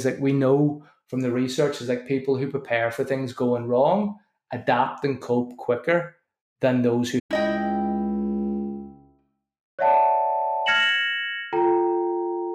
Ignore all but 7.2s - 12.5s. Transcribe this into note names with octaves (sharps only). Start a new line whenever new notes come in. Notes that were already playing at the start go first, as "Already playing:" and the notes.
C#2 E4 D#5 G5
C#5 D5 E5 F#5 A5
F6 G#6 A#6 C#7 E7 F#7
F4 A4 G5 A#5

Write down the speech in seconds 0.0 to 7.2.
that we know from the research is like people who prepare for things going wrong adapt and cope quicker than those who